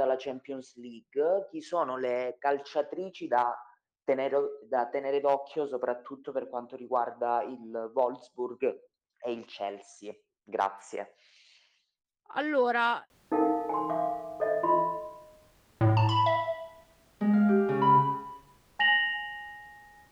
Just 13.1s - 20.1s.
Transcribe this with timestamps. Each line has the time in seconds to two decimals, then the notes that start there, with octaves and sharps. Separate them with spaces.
13.32 D#4 A4 A#4 F5 G5 G#5
13.69 G#5 C6
13.90 E5 F5 D6
14.40 A4 D#5 E5
14.63 F4 D#5 B5 C6
15.81 A2
15.97 A5
16.09 B5
16.26 E5
17.21 G#3
17.33 F5
17.49 G4
17.69 C#3
17.82 B5
18.79 G#5 A#6 F7 F#7